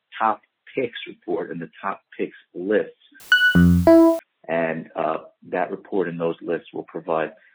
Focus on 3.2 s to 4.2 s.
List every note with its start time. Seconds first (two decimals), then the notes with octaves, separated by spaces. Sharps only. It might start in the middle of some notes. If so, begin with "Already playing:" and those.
3.32 F#6
3.55 F2
3.87 E4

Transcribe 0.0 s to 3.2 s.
top picks report and the top picks lists.